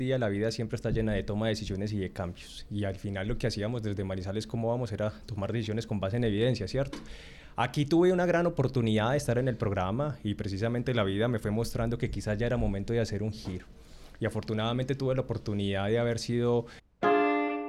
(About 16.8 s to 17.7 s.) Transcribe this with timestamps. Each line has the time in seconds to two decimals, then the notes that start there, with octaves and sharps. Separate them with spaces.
17.03 D4 F4 G#4